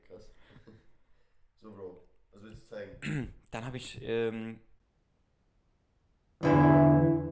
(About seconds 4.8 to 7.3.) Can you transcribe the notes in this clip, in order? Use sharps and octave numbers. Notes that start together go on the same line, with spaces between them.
E2 D3 E3 E4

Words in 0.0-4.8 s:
krass. So, Bro. Was willst du zeigen? Dann habe ich ähm,